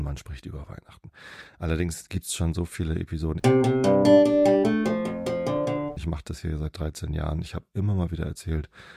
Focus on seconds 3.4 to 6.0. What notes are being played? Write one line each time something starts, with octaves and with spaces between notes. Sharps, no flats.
C3
C3
G2
D4
D4
G3
A3
F3
F2
F3
D3
D3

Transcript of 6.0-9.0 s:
Ich mache das hier seit 13 Jahren. Ich habe immer mal wieder erzählt,